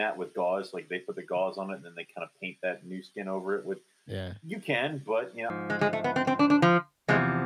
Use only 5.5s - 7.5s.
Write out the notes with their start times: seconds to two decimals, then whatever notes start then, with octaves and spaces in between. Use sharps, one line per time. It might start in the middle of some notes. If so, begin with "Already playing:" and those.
Already playing: G#2 F3
5.70 G#3
5.81 G#3
5.93 A3
6.04 B3
6.16 C4
6.27 C4
6.39 D4
6.50 D4
6.62 F3
7.08 E2 C3 F3 G#3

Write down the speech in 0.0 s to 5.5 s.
that with gauze. Like they put the gauze on it, and then they kind of paint that new skin over it. With Yeah, you can, but you know,